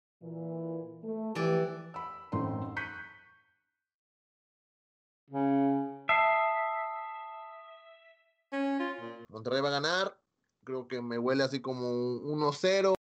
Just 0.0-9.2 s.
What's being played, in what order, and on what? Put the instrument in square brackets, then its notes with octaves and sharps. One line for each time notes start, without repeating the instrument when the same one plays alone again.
[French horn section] A#2 E3
A3
[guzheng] E3 D5 [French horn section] F3 G4
[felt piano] B5 E6
A1 F#2 A2 C4 D#4 C6
C#6 F#6 G6 B6 C#7 D#7
[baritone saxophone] C#3
[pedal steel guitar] E5 [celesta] A5 C7 [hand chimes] D#6
[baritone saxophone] C#4
F4
A#2